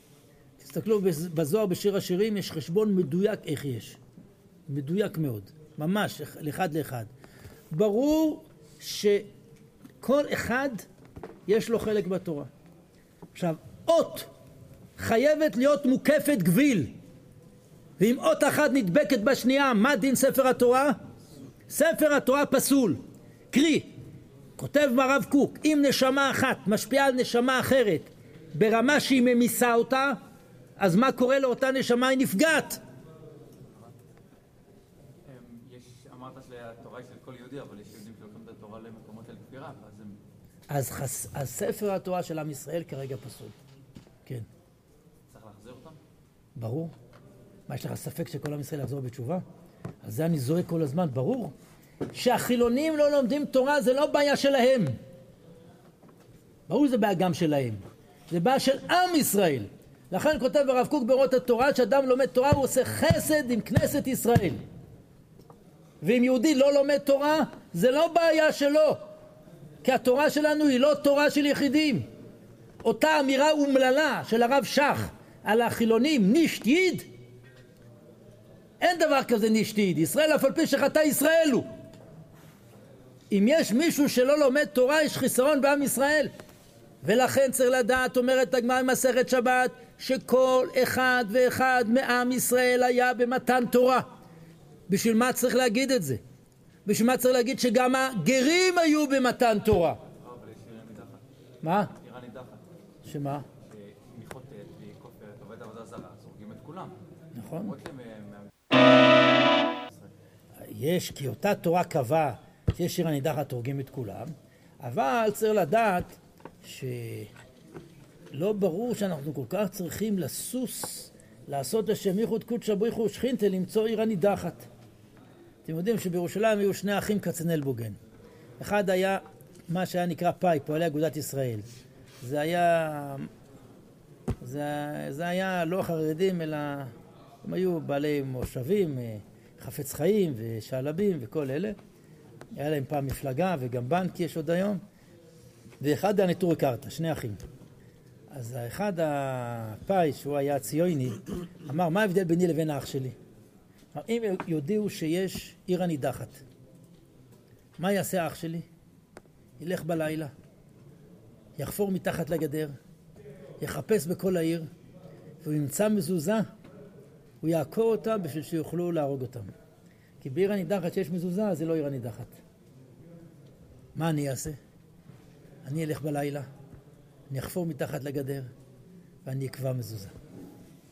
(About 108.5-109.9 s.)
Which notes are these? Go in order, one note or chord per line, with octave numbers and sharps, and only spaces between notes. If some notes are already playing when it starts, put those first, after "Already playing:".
C3 B3 C#4 D4 E4 D#5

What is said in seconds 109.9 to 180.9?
יש, כי אותה תורה קבעה שיש שיר הנידחת הורגים את כולם, אבל צריך לדעת שלא ברור שאנחנו כל כך צריכים לסוס לעשות השם ייחוד קודשא בריחו ושכינתה למצוא עיר הנידחת. אתם יודעים שבירושלים היו שני אחים כצנלבוגן. אחד היה מה שהיה נקרא פאי, פועלי אגודת ישראל. זה היה, זה, זה היה לא חרדים אלא הם היו בעלי מושבים, אה, חפץ חיים ושעלבים וכל אלה. היה להם פעם מפלגה וגם בנק יש עוד היום. ואחד היה נטורי קרתא, שני אחים. אז האחד הפאי, שהוא היה ציוני, אמר, מה ההבדל ביני לבין האח שלי? אם יודיעו שיש עיר הנידחת, מה יעשה האח שלי? ילך בלילה, יחפור מתחת לגדר, יחפש בכל העיר, והוא ימצא מזוזה, הוא יעקור אותה בשביל שיוכלו להרוג אותם. כי בעיר הנידחת שיש מזוזה, זה לא עיר הנידחת. מה אני אעשה? אני אלך בלילה, אני אחפור מתחת לגדר, ואני אקבע מזוזה.